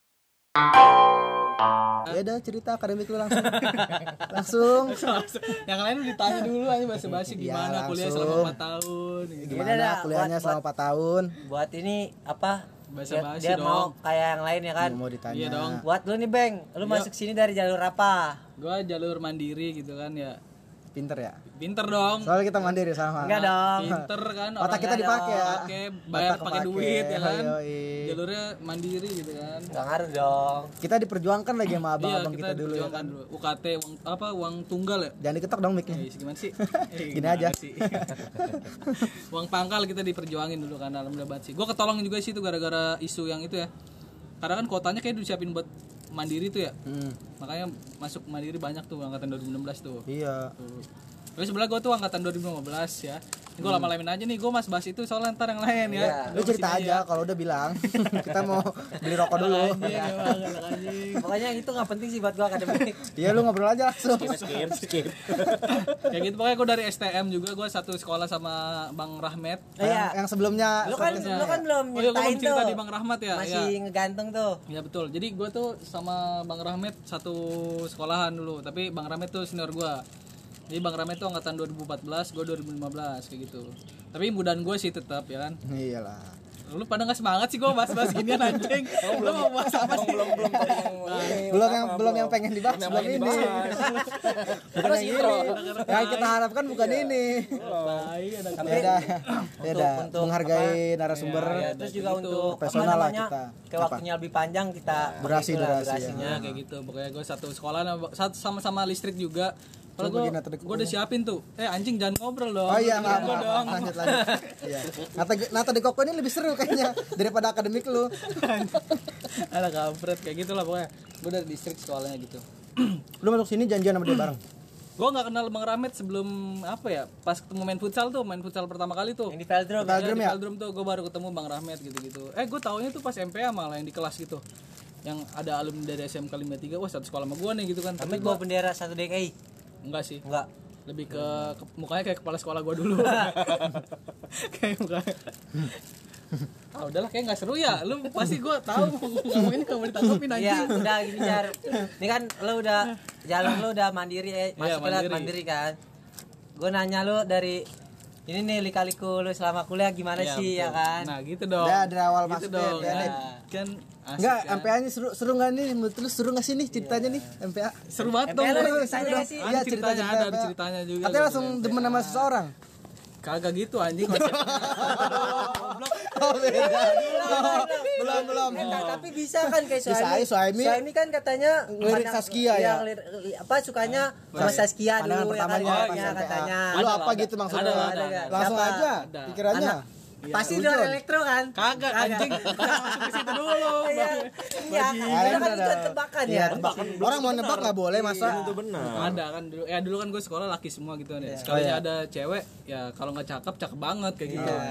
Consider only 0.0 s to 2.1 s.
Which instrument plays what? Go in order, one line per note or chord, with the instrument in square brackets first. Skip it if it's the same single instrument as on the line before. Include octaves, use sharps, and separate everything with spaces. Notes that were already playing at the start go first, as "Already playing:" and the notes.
[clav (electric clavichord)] D3
[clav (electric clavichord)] B1 B2 [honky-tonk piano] G5 C6
[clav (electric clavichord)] A2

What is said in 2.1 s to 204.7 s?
ya udah cerita akademik lu langsung langsung yang lain ditanya dulu aja bahasa basi Iya, gimana kuliah langsung. selama 4 tahun gitu. Gimana dah, kuliahnya buat- selama 4 tahun Buat ini apa? Bahasa dia, basi dia dong. mau kayak yang lain ya kan? mau ditanya Iya dong. Buat lu nih, Beng. Lu Iya. masuk sini dari jalur apa? Gua jalur mandiri gitu kan ya. Pinter ya Pinter dong. soalnya kita mandiri sama Enggak dong. Pinter kan Otak kita dipakai ya. Pakai bayar pakai duit ya kan. Yoi. Jalurnya mandiri gitu kan. Enggak ngaruh dong. kita diperjuangkan lagi sama Iya, abang-abang kita, kita, dulu ya perjuangkan kan dulu. UKT uang apa uang tunggal ya? jangan diketok dong mic-nya Eh, gimana sih? Eh, Gini gimana aja. sih? Uang pangkal kita diperjuangin dulu kan alhamdulillah banget sih. Gua ketolong juga sih itu gara-gara isu yang itu ya. Karena kan kuotanya kayak disiapin buat mandiri tuh ya. Hmm, Makanya masuk mandiri banyak tuh angkatan 2016 tuh. iya Tuh. Tapi sebelah gue tuh angkatan 2015 ya. Gue lama-lamain aja nih, gue mas bahas itu soalnya ntar yang lain ya. Iya. lu cerita aja kalau udah bilang kita mau beli rokok dulu. Pokoknya itu nggak penting sih buat gua akademik. iya lu ngobrol aja langsung Skip, skip. Kayak gitu pokoknya gue dari STM juga gue satu sekolah sama Bang Rahmat. Oh, iya. yang, yang sebelumnya Lu kan seperti- lu kan belum Oh iya, belum cerita tuh. di Bang Rahmat ya, Masih iya. ngegantung tuh. Ya betul. Jadi gue tuh sama Bang Rahmat satu sekolahan dulu. Tapi Bang Rahmat tuh senior gue. Jadi Bang Rahmat tuh angkatan 2014, gue 2015 kayak gitu. Tapi mudaan gue sih tetap ya kan. iyalah Lu pada nggak semangat sih gua bahas-bahas ginian anjing. Lu mau bahas apa sih? belum belum yang ini, belum yang belum yang pengen dibahas Belum yang belum ini bukan yang ini yang kita harapkan bukan ini Tai, ada beda beda untuk menghargai narasumber Ya, terus juga gitu. untuk Personal lah kita. kayak Apa? waktunya lebih panjang kita Durasi, itulah, durasi, ya. durasinya. Ya kayak gitu. Pokoknya gue satu sekolah sama-sama listrik juga. Kalau gue gue udah siapin tuh. Eh anjing jangan ngobrol dong. Oh iya nggak apa dong. lanjut lanjut. Iya. Nata Nata di Koko ini lebih seru kayaknya daripada akademik lu. Ada kampret kayak gitu lah pokoknya. Gue dari distrik sekolahnya gitu. Lu masuk sini janjian sama dia bareng. gue nggak kenal Bang Ramet sebelum apa ya pas ketemu main futsal tuh main futsal pertama kali tuh Yang di Veldrum Veldrum. Ya, di ya? Veldrum tuh gue baru ketemu Bang Rahmat gitu-gitu eh gue taunya tuh pas MPA malah yang di kelas gitu yang ada alumni dari SMK 53 wah satu sekolah sama gue nih gitu kan tapi gue bendera satu DKI. Enggak sih Enggak. lebih ke, ke- mukanya kayak kepala sekolah gue dulu kayak mukanya ah udahlah kayak nggak seru ya lu pasti gue tahu mau ngomongin kamu ditanggepin Iya, anjing udah gini jar. Ini kan lo udah jalan lo udah mandiri eh, masuk mandiri. mandiri. mandiri kan. Gue nanya lu dari ini nih lika-liku lu selama kuliah gimana Iya, sih ya betul. kan? nah gitu dong Ya, dari awal gitu masuk dong ya, kan, nih. kan Enggak, kan. MPA nya seru seru enggak nih? Menurut lu seru enggak sih nih ceritanya nih MPA? seru banget MPA dong ceritanya sih? Iya, ceritanya, cerita-cerita ada, ada ceritanya juga Katanya langsung demen sama seseorang. Kagak gitu anjing Oh, beda. belum belum. Eh, tak- tapi bisa kan kayak Suhaimi. aja, Suhaimi. Suhaimi kan katanya Ngelirik pandang- Saskia iya, ya? apa sukanya sama Saskia dulu ya kan pas katanya. Lu apa gitu maksudnya? Langsung aja pikirannya. Anak- Pasti luar elektro kan? kagak anjing. Masuk ke situ dulu Iya, iya kan. Ah, Itu kan itu tebakan Iya, ya. tebakan. Orang mau nebak nggak boleh masa? itu benar. Ada kan dulu ya dulu kan gue sekolah laki semua gitu kan ya. Sekalinya ada cewek ya kalau nggak cakep cakep banget kayak gitu.